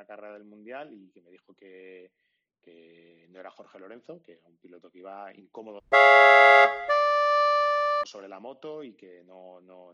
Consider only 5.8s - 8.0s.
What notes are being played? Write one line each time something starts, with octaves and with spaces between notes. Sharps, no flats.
G#4 C#5 E5 F5
D5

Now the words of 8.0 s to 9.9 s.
sobre la moto y que no, no,